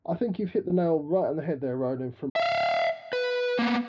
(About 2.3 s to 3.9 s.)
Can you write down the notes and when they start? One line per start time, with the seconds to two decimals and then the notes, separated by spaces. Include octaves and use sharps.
2.36 E5 F5
3.13 B4
3.59 A#3 B3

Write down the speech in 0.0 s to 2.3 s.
I think you've hit the nail right on the head there, Ronan. From